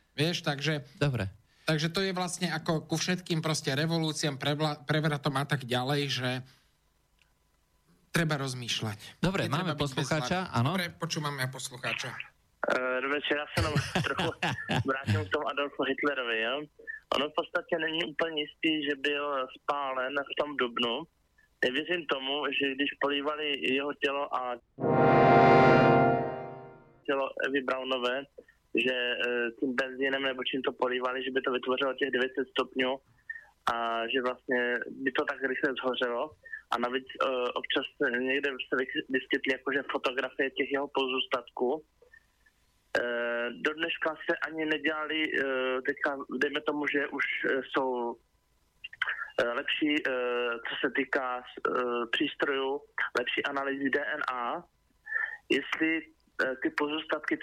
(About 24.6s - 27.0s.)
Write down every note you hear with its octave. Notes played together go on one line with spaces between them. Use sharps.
G1 C3 D#3 A#3 F4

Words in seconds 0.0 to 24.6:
Vieš, takže... Dobre. Takže to je vlastne ako ku všetkým proste revolúciám, prevratom a tak ďalej, že treba rozmýšľať. Dobre, máme poslucháča, áno? Dobre, počúvame poslucháča. Uh, večer, já se jenom trochu vrátím k tomu Adolfu Hitlerovi. Jo? Ono v podstatě není úplně jistý, že byl spálen v tom Dubnu. Nevěřím tomu, že když polívali jeho tělo a